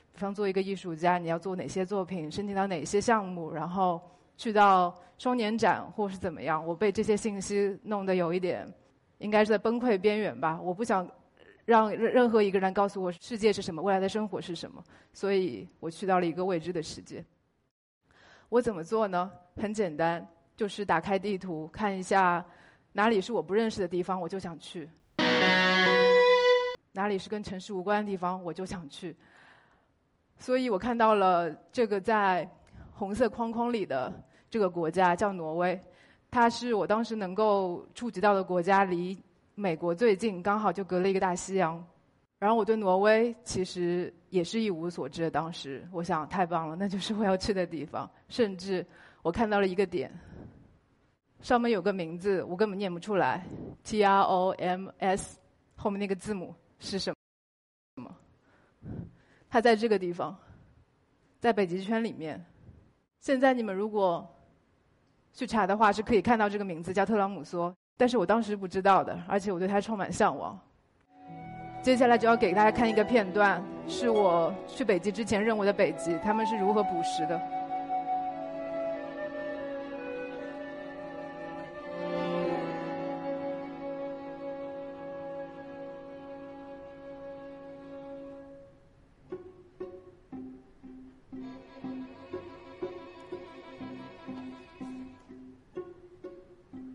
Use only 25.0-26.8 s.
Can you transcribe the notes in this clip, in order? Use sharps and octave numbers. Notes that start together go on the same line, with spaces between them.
B3 D#4
F#3
B4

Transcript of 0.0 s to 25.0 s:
比方做一个艺术家，你要做哪些作品，申请到哪些项目，然后去到双年展或是怎么样。我被这些信息弄得有一点，应该是在崩溃边缘吧。我不想。让任任何一个人告诉我世界是什么，未来的生活是什么，所以我去到了一个未知的世界。我怎么做呢？很简单，就是打开地图，看一下哪里是我不认识的地方，我就想去；